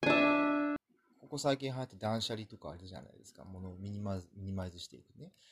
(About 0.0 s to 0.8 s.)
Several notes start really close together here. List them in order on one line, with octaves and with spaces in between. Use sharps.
G#5 D4 E5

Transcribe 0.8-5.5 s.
ここ最近流行って断捨離とかあるじゃないですか。ものをミニマイズ、ミニマイズしていくね。